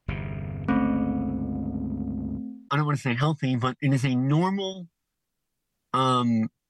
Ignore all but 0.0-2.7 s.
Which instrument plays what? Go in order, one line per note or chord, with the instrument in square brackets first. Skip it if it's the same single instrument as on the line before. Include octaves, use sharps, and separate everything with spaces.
[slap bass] G1 E2 C3
[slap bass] G1 C#2 C#4 [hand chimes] A3 C4